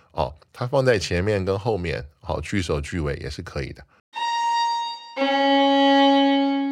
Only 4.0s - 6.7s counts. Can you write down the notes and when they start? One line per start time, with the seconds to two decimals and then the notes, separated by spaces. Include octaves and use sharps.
4.15 A#5
5.17 C#4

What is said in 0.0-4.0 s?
哦，它放在前面跟后面，好，句首句尾也是可以的。